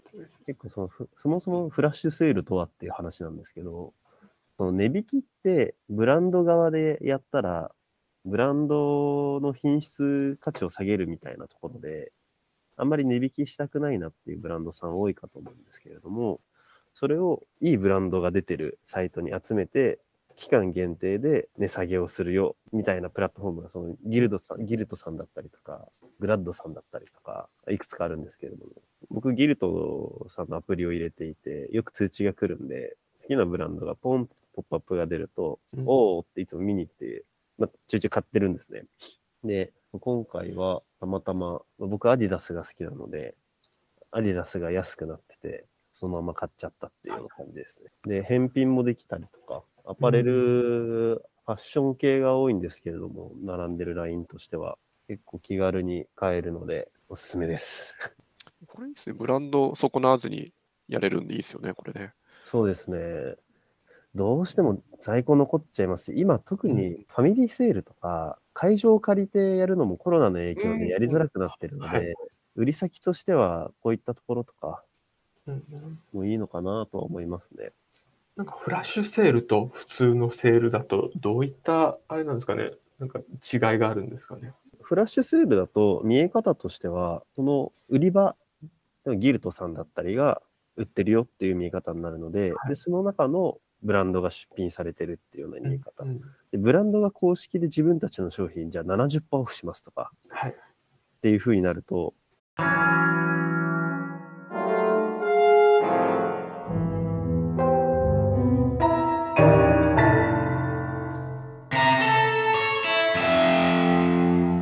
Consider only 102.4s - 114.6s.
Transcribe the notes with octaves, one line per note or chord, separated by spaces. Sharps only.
E3 F#3 C#4
F#3 G3 A3 A#3 D#4 F4
G#4 F5
C2 F2 A2 D#3 F3 F#3
G#1 E3
E2
G4 C5 G5
G1 D2
D#2 B2 B3 C4
E4 E5 A#5
A1 D#2 D4 G4 C#5 D#7
F1 A2 A5 A6 B6
C3 A#5
A4
C#5
E4
F2 E5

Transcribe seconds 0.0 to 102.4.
結構そのふそもそもフラッシュセールとはっていう話なんですけど、その値引きってブランド側でやったら、ブランドの品質価値を下げるみたいなところで、あんまり値引きしたくないなっていうブランドさん多いかと思うんですけれども、それをいいブランドが出てるサイトに集めて、期間限定で値下げをするよみたいなプラットフォームがそのギルドさん、ギルトさんだったりとか、グラッドさんだったりとか、いくつかあるんですけれども、僕ギルトさんのアプリを入れていて、よく通知が来るんで、好きなブランドがポンとポップアップが出ると、うん。おーっていつも見に行って、まあ、ちょいちょい買ってるんですね。で、今回はたまたま、僕アディダスが好きなので、アディダスが安くなってて、そのまま買っちゃったっていうような感じですね。で、返品もできたりとか、アパレル、ファッション系が多いんですけれども、並んでるラインとしては、結構気軽に買えるので、おすすめです。これですね。ブランド損なわずにやれるんでいいですよね、これね。そうですね。どうしても在庫残っちゃいますし、今特にファミリーセールとか、会場を借りてやるのもコロナの影響でやりづらくなってるのうんはで、売り先としてはこういったところとかうんういいのかなとは思いますね。なんかフラッシュセールと普通のセールだと、どういった、あれなんですかね、なんか違いがあるんですかね。フラッシュセールだと見え方としては、その売り場、ギルトさんだったりが売ってるよっていう見え方になるので、はい。でその中のブランドが出品されてるっていうような見え方。うん でブランドが公式で自分たちの商品じゃあ70%オフしますとかはい。っていう風になると、